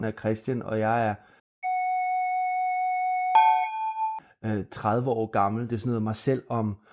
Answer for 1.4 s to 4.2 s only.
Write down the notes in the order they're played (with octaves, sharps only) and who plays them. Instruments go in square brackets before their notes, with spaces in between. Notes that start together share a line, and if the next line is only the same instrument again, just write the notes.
[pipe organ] F#5
[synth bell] A5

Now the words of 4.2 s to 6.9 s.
øh, 30 år gammel, det er sådan noget mig selv om,